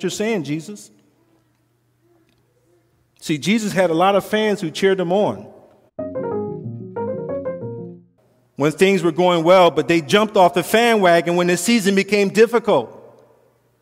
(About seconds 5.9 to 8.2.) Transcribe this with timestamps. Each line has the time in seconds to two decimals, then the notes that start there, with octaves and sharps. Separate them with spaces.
5.98 F#2 D#5
6.15 C#3 C5
6.19 F#3 A#4
6.31 G#2 G#4
6.47 D#3 F#3
6.63 A#2
6.80 F#3
6.96 G#2 A#4
7.07 C5
7.13 D#3 F#3 A#4
7.29 F#2 C#5
7.45 F3 C5
7.61 A#2 A#4
7.78 F3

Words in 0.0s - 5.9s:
you're saying, Jesus. See, Jesus had a lot of fans who cheered him on